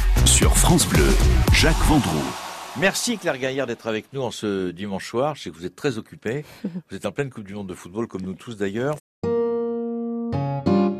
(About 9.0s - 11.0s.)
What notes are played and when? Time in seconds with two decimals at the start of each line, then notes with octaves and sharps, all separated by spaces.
9.23 A#3
10.32 C#3 C#4
10.66 G3 C#4 D4 F4